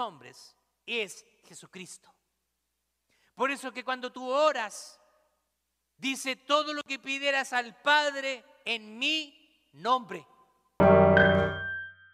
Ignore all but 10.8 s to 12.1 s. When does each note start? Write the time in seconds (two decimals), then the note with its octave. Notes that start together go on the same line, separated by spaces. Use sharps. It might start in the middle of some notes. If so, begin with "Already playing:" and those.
Already playing: F#2 D#3 G3
11.17 G6